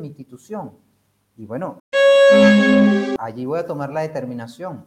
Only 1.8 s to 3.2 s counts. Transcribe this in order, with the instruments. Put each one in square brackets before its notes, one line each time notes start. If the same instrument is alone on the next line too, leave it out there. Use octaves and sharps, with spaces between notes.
[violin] C#5
[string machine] G#3 C4
G4